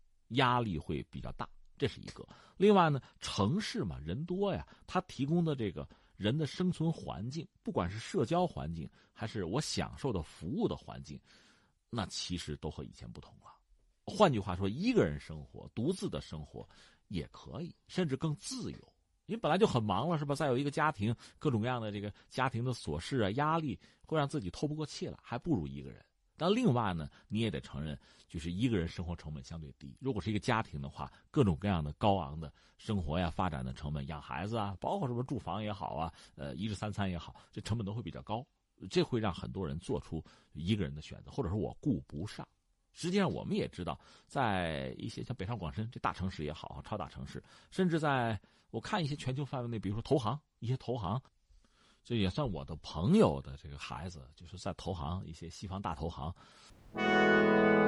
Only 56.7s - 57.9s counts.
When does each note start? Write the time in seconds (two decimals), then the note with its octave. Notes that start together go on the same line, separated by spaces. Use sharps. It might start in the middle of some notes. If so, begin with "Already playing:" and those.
56.94 A2 E3 G#3 B3 F#4